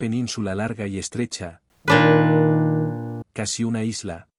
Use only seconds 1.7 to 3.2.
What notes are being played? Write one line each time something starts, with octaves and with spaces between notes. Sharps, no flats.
A#2 D#3 D4 B4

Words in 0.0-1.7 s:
península larga y estrecha,